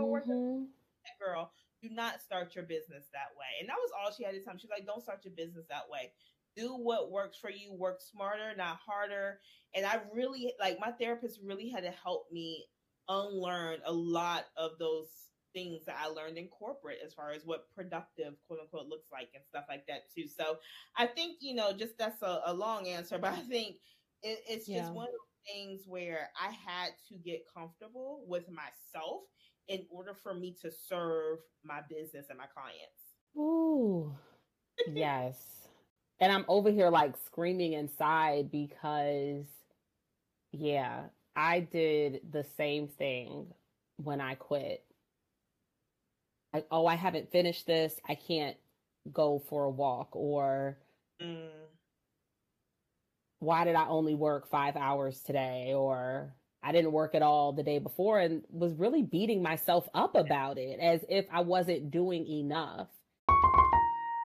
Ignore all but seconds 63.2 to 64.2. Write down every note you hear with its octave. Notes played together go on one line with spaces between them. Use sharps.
C#6
C6
C#6
C6
A#5